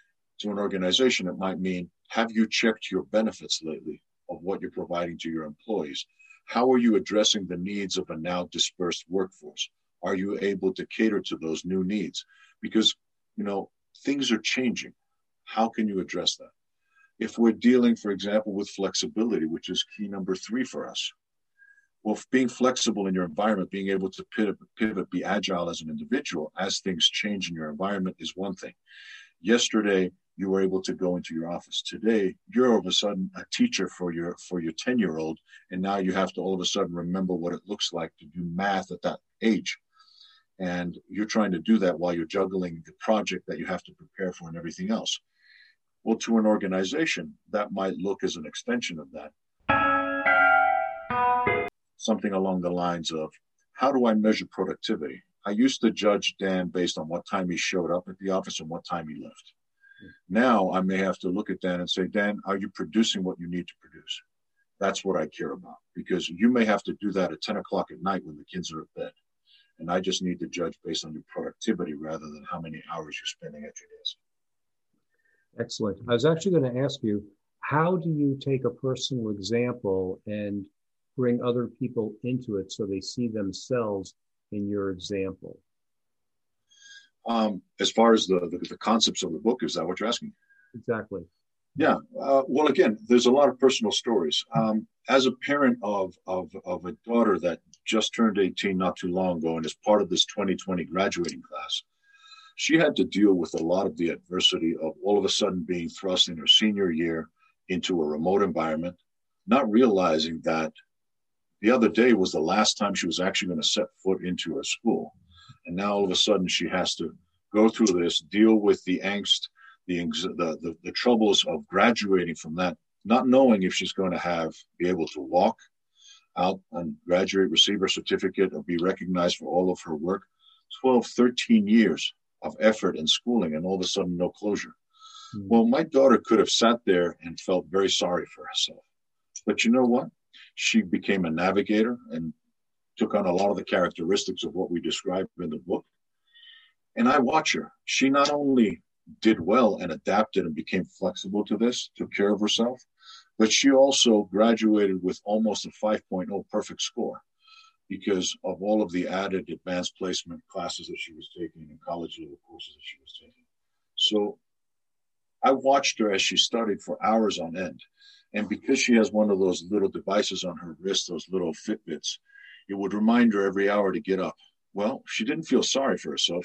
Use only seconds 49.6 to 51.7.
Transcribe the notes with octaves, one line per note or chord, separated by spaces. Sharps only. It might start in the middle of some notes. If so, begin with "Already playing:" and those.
C#4 E5 G#5
E5 F#5 G5 F6
B3
G#4 B4 F5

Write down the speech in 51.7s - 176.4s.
something along the lines of how do I measure productivity? I used to judge Dan based on what time he showed up at the office and what time he left. Now I may have to look at Dan and say, Dan, are you producing what you need to produce? That's what I care about because you may have to do that at 10 o'clock at night when the kids are at bed. And I just need to judge based on your productivity rather than how many hours you're spending at your desk. Excellent. I was actually going to ask you, how do you take a personal example and bring other people into it so they see themselves in your example? Um, as far as the, the, the concepts of the book, is that what you're asking? Exactly. Yeah. Uh, well, again, there's a lot of personal stories. Um, as a parent of, of of a daughter that just turned 18 not too long ago and is part of this 2020 graduating class, she had to deal with a lot of the adversity of all of a sudden being thrust in her senior year into a remote environment, not realizing that the other day was the last time she was actually going to set foot into her school. And now all of a sudden she has to go through this, deal with the angst, the, the, the, the troubles of graduating from that, not knowing if she's going to have, be able to walk out and graduate, receive her certificate, or be recognized for all of her work. 12, 13 years of effort and schooling, and all of a sudden, no closure. Mm-hmm. Well, my daughter could have sat there and felt very sorry for herself. But you know what? She became a navigator and took on a lot of the characteristics of what we describe in the book. And I watch her. She not only did well and adapted and became flexible to this, took care of herself, but she also graduated with almost a 5.0 perfect score because of all of the added advanced placement classes that she was taking and college level courses that she was taking. So I watched her as she studied for hours on end. And because she has one of those little devices on her wrist, those little Fitbits, it would remind her every hour to get up. Well, she didn't feel sorry for herself.